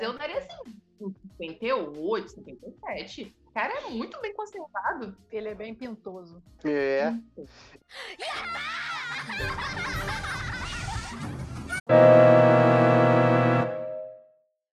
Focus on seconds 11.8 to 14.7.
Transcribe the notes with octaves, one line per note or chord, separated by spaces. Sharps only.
B2 D#3 E3 A#3 E4 C5 D#5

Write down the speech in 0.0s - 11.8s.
eu daria assim, 58, 57. O cara é muito bem conservado. Ele é bem pintoso. É.